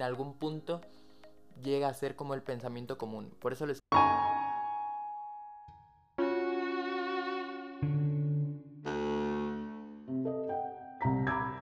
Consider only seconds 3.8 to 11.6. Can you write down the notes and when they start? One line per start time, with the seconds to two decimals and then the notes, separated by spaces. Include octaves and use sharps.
3.92 G#5 A#5 C#6
6.18 C#4 F4 F#4
7.83 D3
8.85 D2 A3
10.08 C3
10.25 A4 D#5
10.49 F#5 G5
11.01 C2 C3 A#5 B6
11.27 A#5 B5 D6 E6 G#6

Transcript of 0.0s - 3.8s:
algún punto llega a ser como el pensamiento común. Por eso les